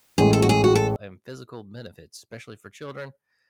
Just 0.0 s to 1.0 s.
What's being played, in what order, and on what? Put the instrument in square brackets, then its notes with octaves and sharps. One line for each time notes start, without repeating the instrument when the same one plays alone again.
[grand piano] A1 A2 G#3 [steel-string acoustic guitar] G#4
[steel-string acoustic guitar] A4
F#4
G#4
F#4
A4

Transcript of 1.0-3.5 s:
and physical benefits, especially for children.